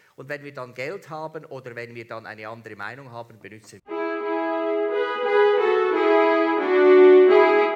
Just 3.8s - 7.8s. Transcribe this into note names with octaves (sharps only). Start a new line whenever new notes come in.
E4 G#4
E4 G#4
G#4 B4
G#4 B4
F#4 A4
E4 G#4
D4 F#4
E4 G#4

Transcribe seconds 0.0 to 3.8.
und wenn wir dann Geld haben oder wenn wir dann eine andere Meinung haben, benutzen